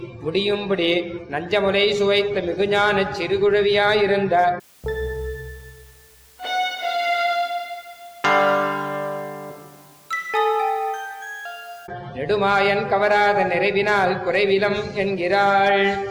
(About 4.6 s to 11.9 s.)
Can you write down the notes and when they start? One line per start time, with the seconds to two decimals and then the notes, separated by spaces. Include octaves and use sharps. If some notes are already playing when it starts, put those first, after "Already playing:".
4.84 C2 A4 A6
6.43 F#5
6.83 F5
8.24 D3 G3 F5
10.11 E6 B6
10.34 A4 G#5 D#6 A6
10.60 G5
10.94 G6
11.22 G#6
11.45 F5